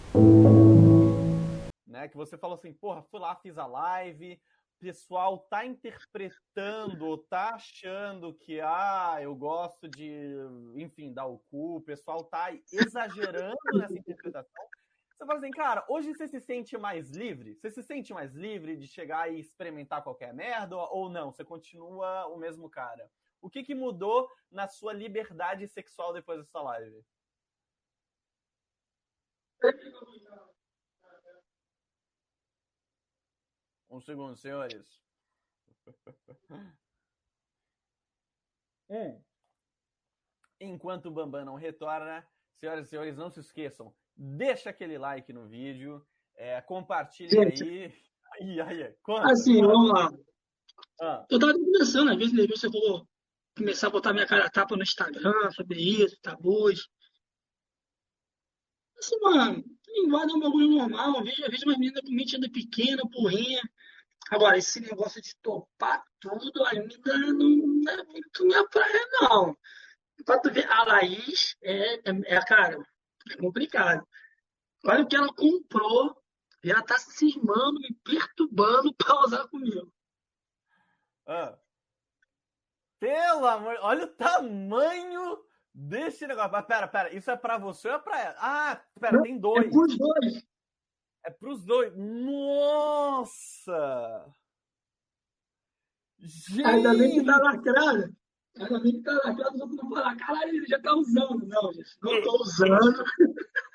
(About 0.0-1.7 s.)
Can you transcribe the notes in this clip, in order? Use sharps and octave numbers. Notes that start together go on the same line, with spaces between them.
A2 B4
A2 C#5
E3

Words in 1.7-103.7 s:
né? Que você falou assim, porra, fui lá, fiz a live, pessoal tá interpretando, tá achando que ah, eu gosto de, enfim, dar o cu, o pessoal tá exagerando nessa interpretação. Você fala assim, cara, hoje você se sente mais livre? Você se sente mais livre de chegar e experimentar qualquer merda ou não? Você continua o mesmo cara? O que, que mudou na sua liberdade sexual depois dessa live? Um segundo, senhores. um. Enquanto o Bambam não retorna, senhoras e senhores, não se esqueçam, deixa aquele like no vídeo, é, compartilhe aí. Aí, aí, conta, assim, vamos lá. Ah. Eu tava conversando, às vezes você falou começar a botar minha cara tapa no Instagram sobre isso, tabus. Assim, mano, linguada é um bagulho normal. Eu vejo, umas meninas com mentira pequena, porrinha. Agora, esse negócio de topar tudo ainda não é muito minha praia, não. Pra tu ver, a Laís é, é, é cara, é complicado. Olha o que ela comprou, e ela tá cismando, me perturbando pra usar comigo. Ah. Pelo amor, olha o tamanho desse negócio. Mas pera, pera, isso é pra você ou é pra ela? Ah, pera, Não, tem dois. É pros dois. É pros dois. Nossa! Gente! Ainda bem que tá lacrado. Ainda bem que tá lacrado, os outros não falar, caralho, ele já tá usando. Não, gente, não tô usando.